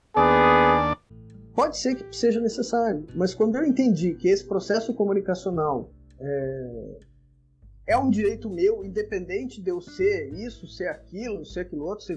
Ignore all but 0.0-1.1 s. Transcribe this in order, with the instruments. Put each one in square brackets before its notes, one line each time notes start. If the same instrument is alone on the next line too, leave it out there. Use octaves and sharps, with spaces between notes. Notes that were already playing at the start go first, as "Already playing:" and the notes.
[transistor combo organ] D#2 D4 D5 [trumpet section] B3 G#4